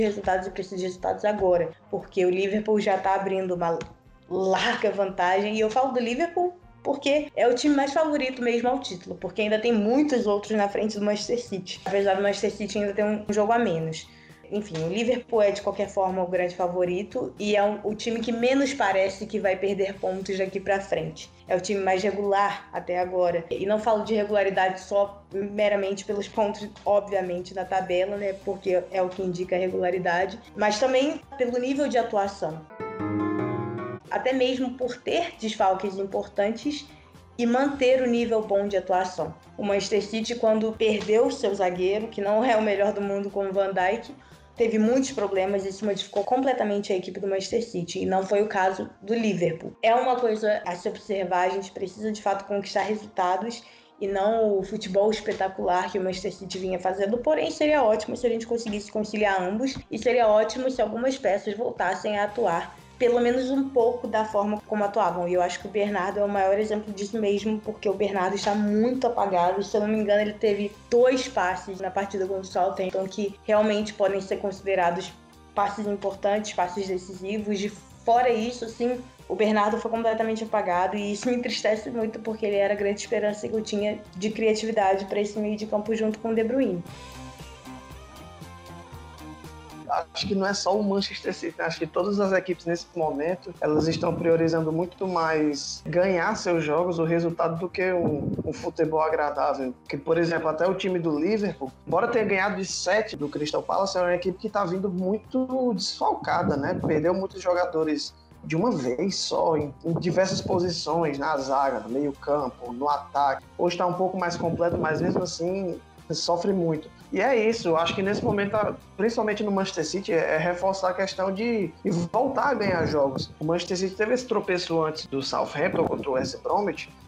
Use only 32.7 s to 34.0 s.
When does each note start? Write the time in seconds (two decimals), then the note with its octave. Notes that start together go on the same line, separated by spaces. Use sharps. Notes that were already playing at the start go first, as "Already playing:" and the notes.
Already playing: A3 B4
32.80 A4
32.99 G#2 G#4
33.19 F4
33.39 B2 G#4
33.78 B2 F#4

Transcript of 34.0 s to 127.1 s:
Até mesmo por ter desfalques importantes e manter o nível bom de atuação. O Manchester City, quando perdeu seu zagueiro, que não é o melhor do mundo como Van Dijk, teve muitos problemas e isso modificou completamente a equipe do Manchester City e não foi o caso do Liverpool. É uma coisa a se observar, a gente precisa de fato conquistar resultados e não o futebol espetacular que o Manchester City vinha fazendo. Porém, seria ótimo se a gente conseguisse conciliar ambos e seria ótimo se algumas peças voltassem a atuar pelo menos um pouco da forma como atuavam. E eu acho que o Bernardo é o maior exemplo disso mesmo, porque o Bernardo está muito apagado. Se eu não me engano, ele teve dois passes na partida contra o Southampton que realmente podem ser considerados passes importantes, passes decisivos. De fora isso, assim, o Bernardo foi completamente apagado e isso me entristece muito porque ele era a grande esperança que eu tinha de criatividade para esse meio de campo junto com o De Bruyne acho que não é só o Manchester City, né? acho que todas as equipes nesse momento elas estão priorizando muito mais ganhar seus jogos, o resultado, do que um, um futebol agradável. Que, por exemplo, até o time do Liverpool, embora tenha ganhado de 7 do Crystal Palace, é uma equipe que está vindo muito desfalcada, né? Perdeu muitos jogadores de uma vez só, em, em, diversas posições, na zaga, no meio campo, no ataque. Hoje está um pouco mais completo, mas mesmo assim sofre muito. E é isso, acho que nesse momento, principalmente no Manchester City, é, é reforçar a questão de, de, voltar a ganhar jogos. O Manchester City teve esse tropeço antes do Southampton contra o West Bromwich,